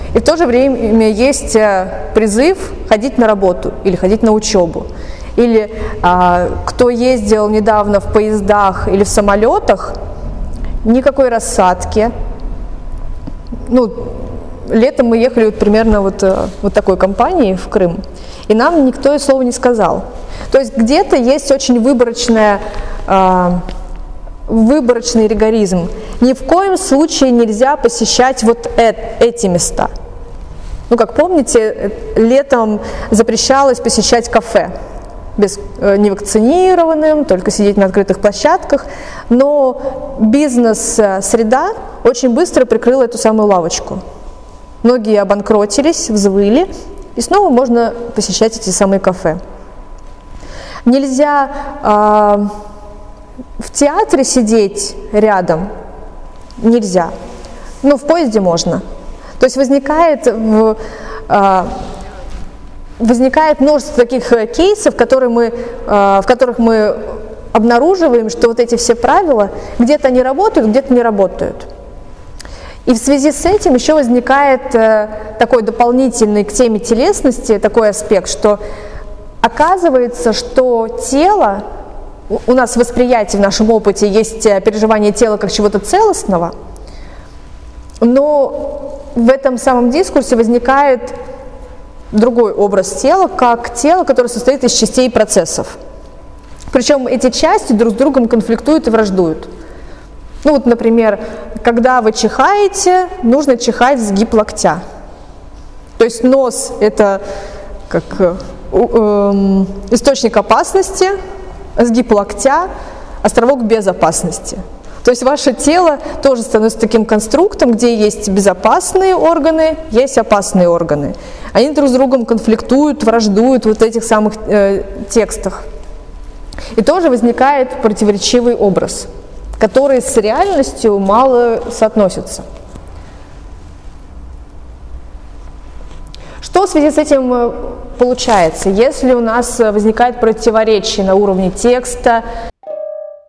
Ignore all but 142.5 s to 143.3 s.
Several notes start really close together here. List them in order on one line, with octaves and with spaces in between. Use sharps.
G5 D#5 D5